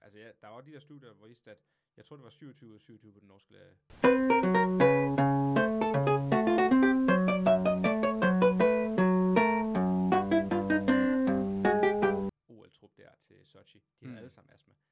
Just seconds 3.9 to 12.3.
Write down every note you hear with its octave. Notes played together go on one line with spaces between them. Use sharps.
C4 B4
A#4
F#3
A#4
C#3 B4
C#3
A3 C5
A4
C#3
G#4
A3 F#4
F4
F#4
C4
G4
F#3 C5
D5
F#2 E5
D#5
A3 D5
C#5
F#3 C5
B4
A3 B4
F#3
A3 A#4
F#2
G2 F#4
E4
G2 F4
D#4
C4 D4
G2
G#3 F#4
G4
G2 G4